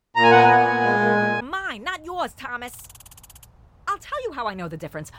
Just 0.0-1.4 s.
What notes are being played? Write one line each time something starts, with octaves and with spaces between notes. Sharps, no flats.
A#2 A#5
G#5
B3 F#5
G#5
B3
A#2
G#3
A#2
A#2